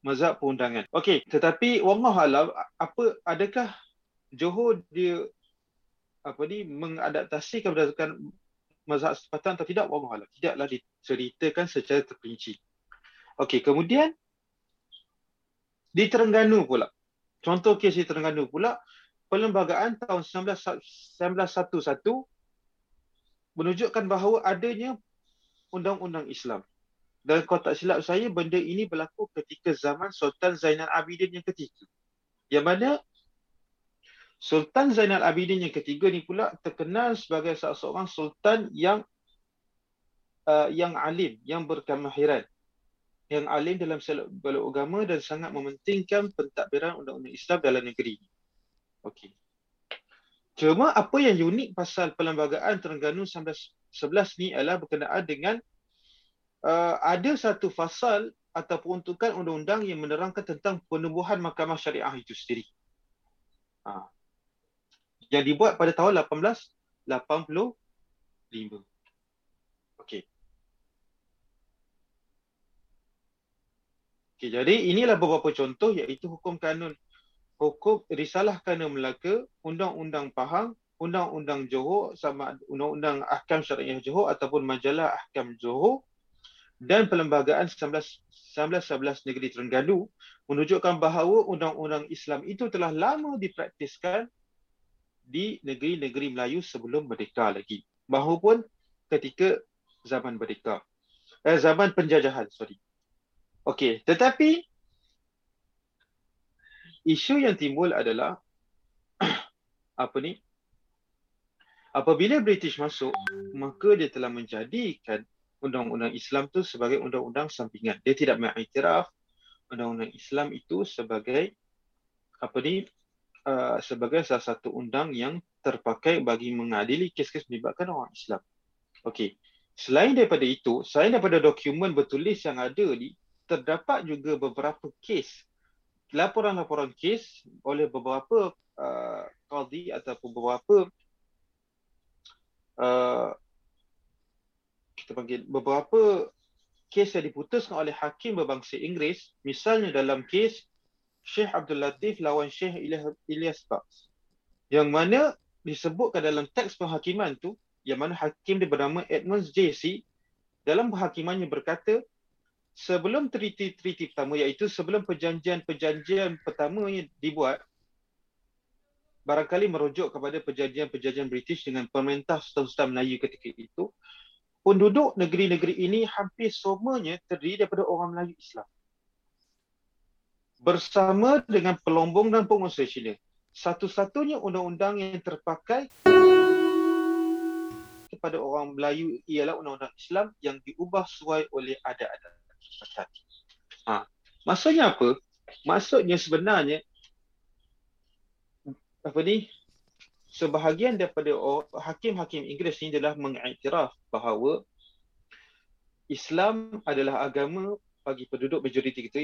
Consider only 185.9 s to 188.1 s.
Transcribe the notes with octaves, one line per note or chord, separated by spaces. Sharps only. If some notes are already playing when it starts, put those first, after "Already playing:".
E4 F#4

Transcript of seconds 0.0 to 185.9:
mazhab perundangan. Okey, tetapi wallahu alam apa adakah Johor dia apa ni mengadaptasikan berdasarkan mazhab sepatan atau tidak wallahu alam. Tidaklah diceritakan secara terperinci. Okey, kemudian di Terengganu pula. Contoh kes di Terengganu pula, perlembagaan tahun 1911 menunjukkan bahawa adanya undang-undang Islam dan kalau tak silap saya benda ini berlaku ketika zaman Sultan Zainal Abidin yang ketiga. Yang mana Sultan Zainal Abidin yang ketiga ni pula terkenal sebagai salah seorang sultan yang uh, yang alim, yang berkemahiran. Yang alim dalam beluk agama dan sangat mementingkan pentadbiran undang-undang Islam dalam negeri. Okey. Cuma apa yang unik pasal perlembagaan Terengganu 1911 ni adalah berkenaan dengan uh, ada satu fasal atau peruntukan undang-undang yang menerangkan tentang penubuhan mahkamah syariah itu sendiri. Ha. Yang dibuat pada tahun 1885. Okey. Okay, jadi inilah beberapa contoh iaitu hukum kanun hukum risalah kanun Melaka, undang-undang Pahang, undang-undang Johor sama undang-undang ahkam syariah Johor ataupun majalah ahkam Johor dan perlembagaan 19 1911 negeri Terengganu menunjukkan bahawa undang-undang Islam itu telah lama dipraktiskan di negeri-negeri Melayu sebelum merdeka lagi. Mahupun ketika zaman merdeka. Eh, zaman penjajahan, sorry. Okey, tetapi isu yang timbul adalah apa ni? Apabila British masuk, maka dia telah menjadikan undang-undang Islam tu sebagai undang-undang sampingan. Dia tidak mengiktiraf undang-undang Islam itu sebagai apa ni? Uh, sebagai salah satu undang yang terpakai bagi mengadili kes-kes melibatkan orang Islam. Okey. Selain daripada itu, selain daripada dokumen bertulis yang ada ni, terdapat juga beberapa kes laporan-laporan kes oleh beberapa uh, qadi ataupun beberapa uh, kita panggil beberapa kes yang diputuskan oleh hakim berbangsa Inggeris. Misalnya dalam kes Syekh Abdul Latif lawan Syekh Ilyas Baks. Yang mana disebutkan dalam teks penghakiman tu yang mana hakim dia bernama Edmund JC dalam penghakimannya berkata sebelum treaty-treaty pertama iaitu sebelum perjanjian-perjanjian pertama yang dibuat barangkali merujuk kepada perjanjian-perjanjian British dengan pemerintah Sultan-Sultan Melayu ketika itu penduduk negeri-negeri ini hampir semuanya terdiri daripada orang Melayu Islam bersama dengan pelombong dan pengusaha Cina satu-satunya undang-undang yang terpakai